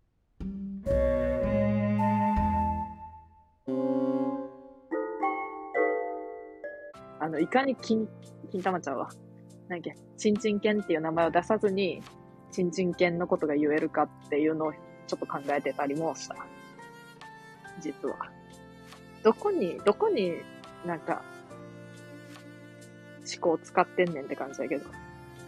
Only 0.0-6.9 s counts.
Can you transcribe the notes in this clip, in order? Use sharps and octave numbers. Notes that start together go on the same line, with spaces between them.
G3
B1 B2 D#3 C#5
A2 G#3
A5
E2
C3 C#4 C5
D#4 F4 A4 C5
D#4 G4 G5 C#6
D#4 G4 A4 B4 C#5 F5
D5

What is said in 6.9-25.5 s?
あの、いかに金、金玉ちゃんは、なんやっけ、ちんちん犬っていう名前を出さずに、ちんちん犬のことが言えるかっていうのをちょっと考えてたりもした。実は。どこに、どこになんか、思考使ってんねんって感じだけど。